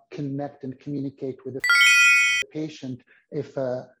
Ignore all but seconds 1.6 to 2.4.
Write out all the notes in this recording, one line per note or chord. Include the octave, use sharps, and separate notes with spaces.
B6
F6
C#7
G7
D#7